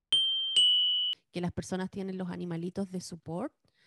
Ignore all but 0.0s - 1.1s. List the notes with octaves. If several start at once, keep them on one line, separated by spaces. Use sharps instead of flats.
G7
F#7